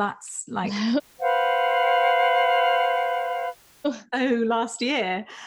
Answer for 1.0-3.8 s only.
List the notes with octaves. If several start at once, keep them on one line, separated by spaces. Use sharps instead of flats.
B4 C5 F5 F#5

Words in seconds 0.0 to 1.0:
That's like